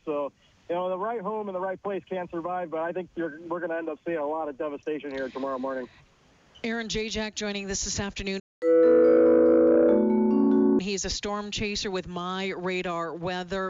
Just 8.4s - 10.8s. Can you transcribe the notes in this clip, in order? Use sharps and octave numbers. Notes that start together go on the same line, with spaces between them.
E4 B4
B3 A4
E4 C#5
B3
E4 C#5
B3 D5
A3 F#4
A3
C#4
F#4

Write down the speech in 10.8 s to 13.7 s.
He's a storm chaser with My Radar Weather.